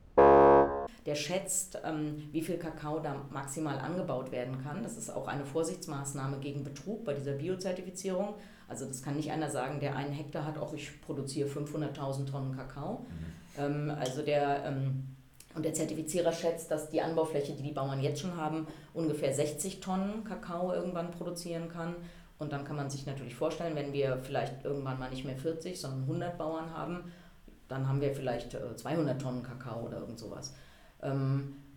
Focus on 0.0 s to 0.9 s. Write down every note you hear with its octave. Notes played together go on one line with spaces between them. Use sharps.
C#2